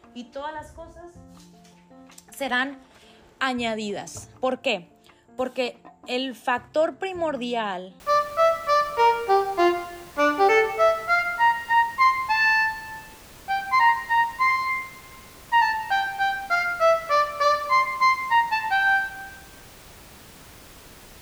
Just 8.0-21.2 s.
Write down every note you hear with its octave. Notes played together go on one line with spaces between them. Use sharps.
D5
E5
D5
A#4
G4
F4
D4
G4
A4
E5
F5
A#5
A#5
C6
A5
G5
C6
A#5
A#5
C6
A#5
A5
G5
G5
F5
E5
D5
D5
C6
C6
A#5
A5
G5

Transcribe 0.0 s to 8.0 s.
Y todas las cosas serán añadidas. ¿Por qué? Porque el factor primordial